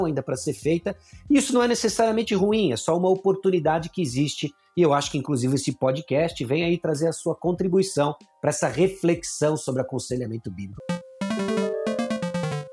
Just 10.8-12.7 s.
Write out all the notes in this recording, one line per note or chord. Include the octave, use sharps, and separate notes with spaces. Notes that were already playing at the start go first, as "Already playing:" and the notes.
Already playing: C5
F3
G3
A3
G3 G4
A3 A4
G3
D#5
D5
A3 C5
A#3
A3
F3
F3
D#3
D3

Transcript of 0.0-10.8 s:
ainda para ser feita. Isso não é necessariamente ruim, é só uma oportunidade que existe. E eu acho que, inclusive, esse podcast vem aí trazer a sua contribuição para essa reflexão sobre aconselhamento bíblico.